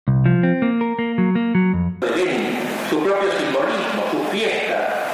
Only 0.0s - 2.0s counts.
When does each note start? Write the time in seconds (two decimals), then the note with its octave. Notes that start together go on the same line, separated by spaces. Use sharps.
0.08 C2
0.26 F3
0.43 C4
0.62 A#3
0.81 A#4
0.99 A#3
1.18 F#3
1.35 A#3
1.55 F#3
1.73 F2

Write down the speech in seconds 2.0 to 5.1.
de Lenin, su propio simbolismo, su fiesta,